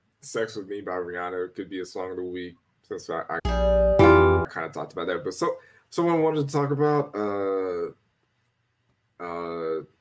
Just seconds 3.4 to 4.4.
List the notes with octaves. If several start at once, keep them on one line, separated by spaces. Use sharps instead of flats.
A#1 G3 G#4
F2 E3 F4 G4